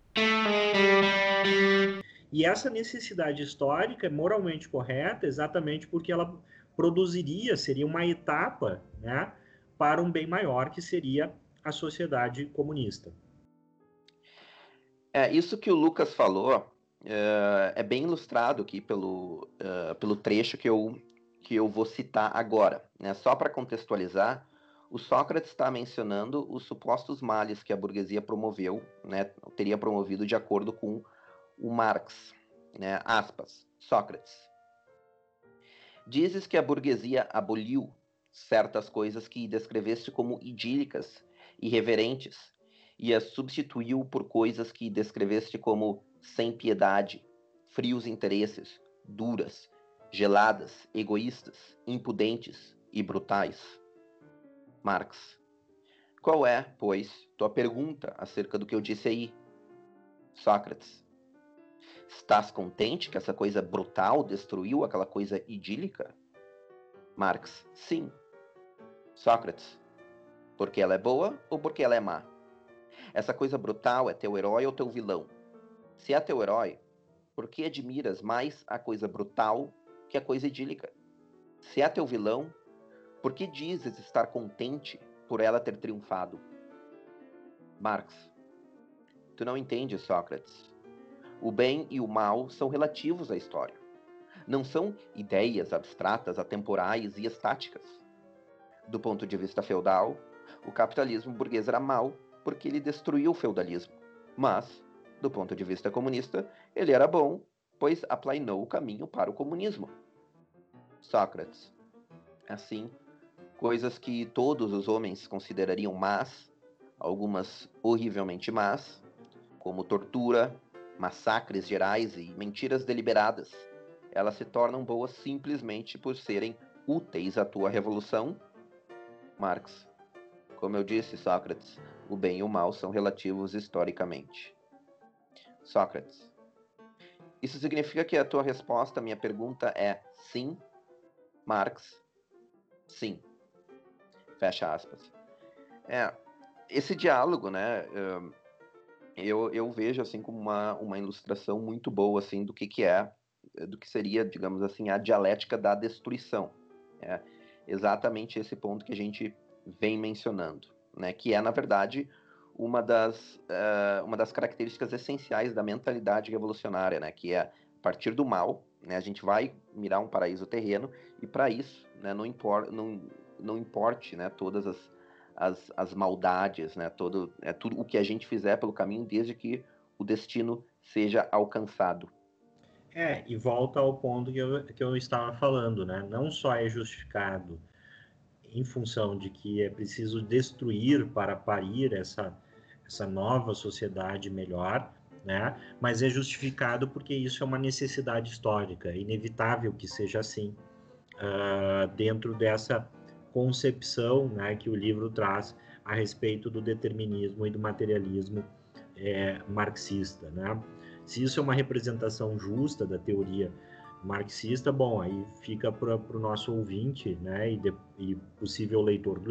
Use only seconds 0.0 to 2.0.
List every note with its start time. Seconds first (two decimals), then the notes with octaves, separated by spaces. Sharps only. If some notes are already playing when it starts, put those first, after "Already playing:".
0.17 A3
0.46 G#3
0.74 G3
1.03 G3
1.45 G3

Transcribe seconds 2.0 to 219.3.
E essa necessidade histórica é moralmente correta exatamente porque ela produziria, seria uma etapa né, para um bem maior, que seria a sociedade comunista. É, isso que o Lucas falou é, é bem ilustrado aqui pelo, é, pelo trecho que eu, que eu vou citar agora. Né? Só para contextualizar, o Sócrates está mencionando os supostos males que a burguesia promoveu, né, teria promovido de acordo com o Marx, né, aspas, Sócrates. Dizes que a burguesia aboliu certas coisas que descreveste como idílicas, irreverentes, e as substituiu por coisas que descreveste como sem piedade, frios interesses, duras, geladas, egoístas, impudentes e brutais. Marx. Qual é, pois, tua pergunta acerca do que eu disse aí? Sócrates. Estás contente que essa coisa brutal destruiu aquela coisa idílica? Marx. Sim. Sócrates. Porque ela é boa ou porque ela é má? Essa coisa brutal é teu herói ou teu vilão? Se é teu herói, por que admiras mais a coisa brutal que a coisa idílica? Se é teu vilão, por que dizes estar contente por ela ter triunfado? Marx. Tu não entendes, Sócrates. O bem e o mal são relativos à história. Não são ideias abstratas, atemporais e estáticas. Do ponto de vista feudal, O capitalismo burguês era mau porque ele destruiu o feudalismo. Mas, do ponto de vista comunista, ele era bom, pois aplainou o caminho para o comunismo. Sócrates. Assim, coisas que todos os homens considerariam más, algumas horrivelmente más, como tortura, massacres gerais e mentiras deliberadas, elas se tornam boas simplesmente por serem úteis à tua revolução? Marx. Como eu disse, Sócrates, o bem e o mal são relativos historicamente. Sócrates. Isso significa que a tua resposta à minha pergunta é sim, Marx? Sim. Fecha aspas. É, esse diálogo, né, eu, eu vejo assim como uma, uma ilustração muito boa assim do que, que é, do que seria, digamos assim, a dialética da destruição. É exatamente esse ponto que a gente vem mencionando, né, que é, na verdade, uma das, uh, uma das características essenciais da mentalidade revolucionária, né, que é partir do mal, né, a gente vai mirar um paraíso terreno, e para isso, né, não, impor, não, não importe né, todas as, as, as maldades, né, todo, é tudo o que a gente fizer pelo caminho, desde que o destino seja alcançado. É, e volta ao ponto que eu, que eu estava falando, né? Não só é justificado em função de que é preciso destruir para parir essa, essa nova sociedade melhor, né? Mas é justificado porque isso é uma necessidade histórica, inevitável que seja assim, uh, dentro dessa concepção, né, que o livro traz a respeito do determinismo e do materialismo é, marxista, né? Se isso é uma representação justa da teoria marxista, bom, aí fica para o nosso ouvinte, né, e, de, e possível leitor do